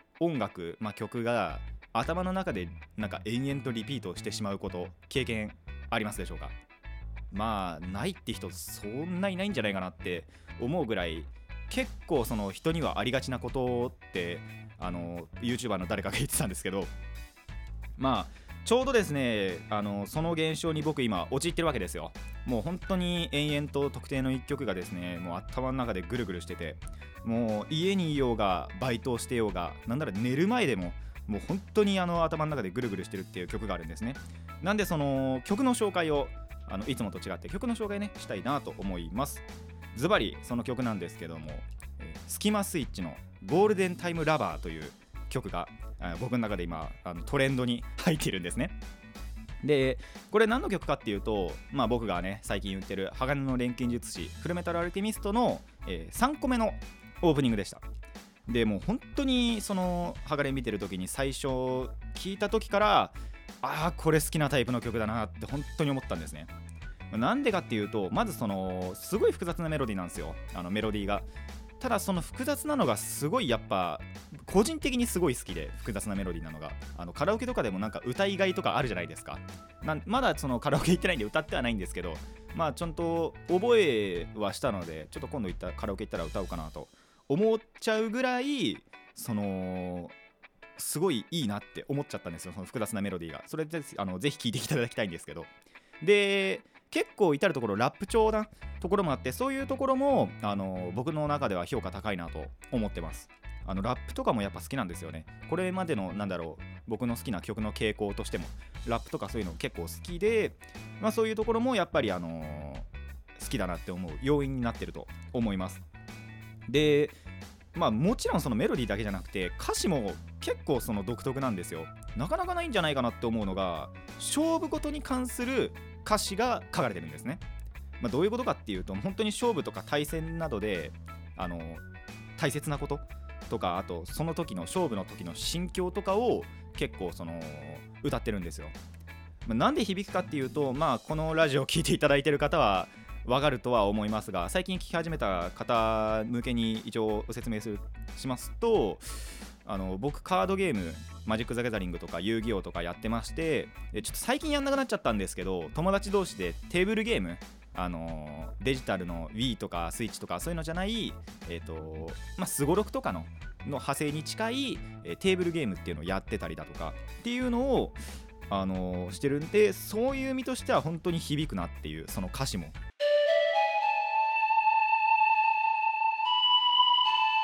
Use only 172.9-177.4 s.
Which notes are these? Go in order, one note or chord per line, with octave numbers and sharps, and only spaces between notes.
D5
E5
G#5
A5
B5
A5